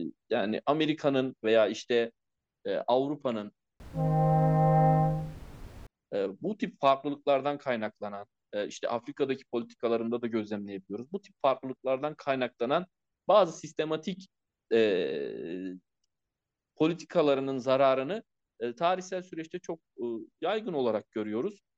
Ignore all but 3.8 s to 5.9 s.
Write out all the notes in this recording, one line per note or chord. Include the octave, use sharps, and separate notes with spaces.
D#3 C4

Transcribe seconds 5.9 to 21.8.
e, bu tip farklılıklardan kaynaklanan e, işte Afrika'daki politikalarında da gözlemleyebiliyoruz. Bu tip farklılıklardan kaynaklanan bazı sistematik e, politikalarının zararını e, tarihsel süreçte çok e, yaygın olarak görüyoruz.